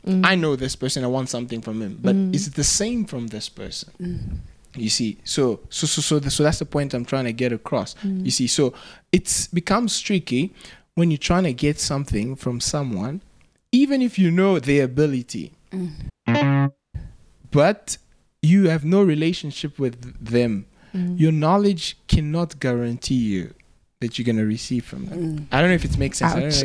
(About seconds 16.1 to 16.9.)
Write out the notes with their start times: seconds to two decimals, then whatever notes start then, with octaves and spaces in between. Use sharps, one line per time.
16.28 A#2
16.35 D4
16.41 C#3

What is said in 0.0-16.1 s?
Mm. I know this person i want something from him. But mm. is it the same from this person? Mm. You see so so so so, so that's the point i'm trying to get across. You see so it becomes tricky when you're trying to get something from someone even if you know their ability.